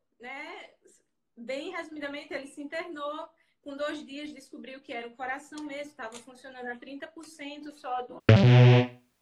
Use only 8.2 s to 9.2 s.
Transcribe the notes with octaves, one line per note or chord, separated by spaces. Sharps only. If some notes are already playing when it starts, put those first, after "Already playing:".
A2
G3
B2